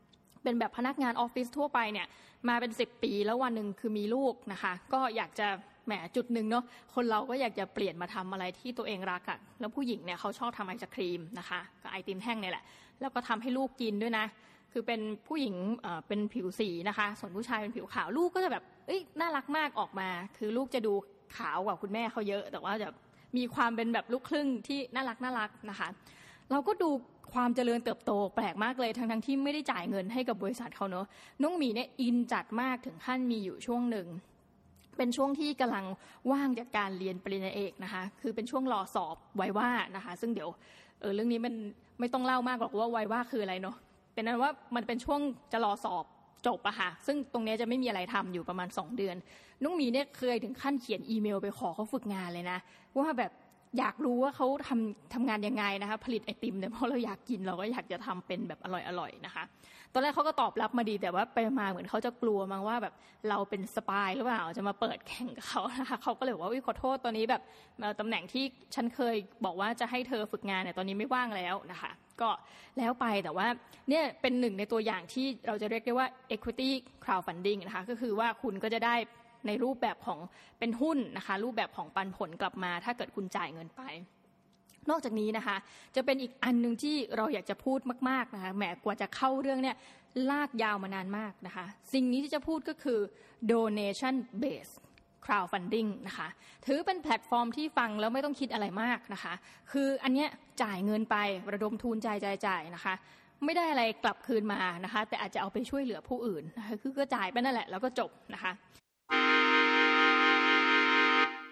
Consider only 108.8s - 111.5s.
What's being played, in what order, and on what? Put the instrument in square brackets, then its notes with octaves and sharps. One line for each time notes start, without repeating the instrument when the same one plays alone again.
[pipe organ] C4 D#4 F4 G#4 A#4